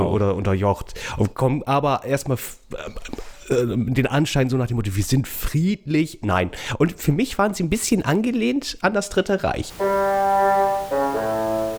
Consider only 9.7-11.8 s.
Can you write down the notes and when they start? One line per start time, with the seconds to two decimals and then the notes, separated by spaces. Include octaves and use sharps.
9.80 G3
10.91 C#3
11.14 A2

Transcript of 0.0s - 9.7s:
man- Oder unterjocht. Und kommen aber erstmal f- äh, den Anschein so nach dem Motto, wir sind friedlich. Nein. Und für mich waren sie ein bisschen angelehnt an das Dritte Reich.